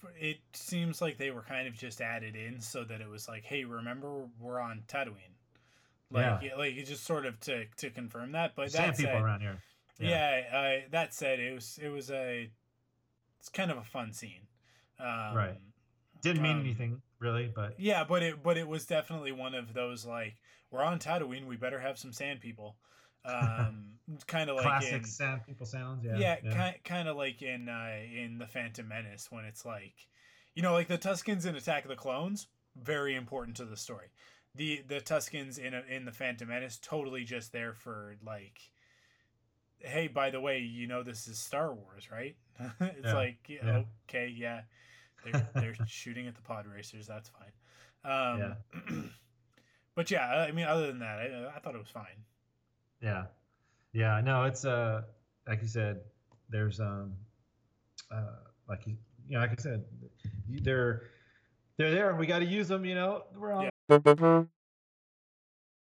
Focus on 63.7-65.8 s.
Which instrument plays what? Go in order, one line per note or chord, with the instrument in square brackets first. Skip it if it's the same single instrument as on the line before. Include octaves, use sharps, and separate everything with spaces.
[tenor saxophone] D3
D3
E3